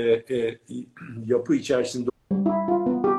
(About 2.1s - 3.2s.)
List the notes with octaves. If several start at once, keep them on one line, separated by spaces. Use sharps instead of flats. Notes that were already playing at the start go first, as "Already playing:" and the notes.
G3
E4
F4
B3
G4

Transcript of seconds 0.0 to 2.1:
e, yapı içerisinde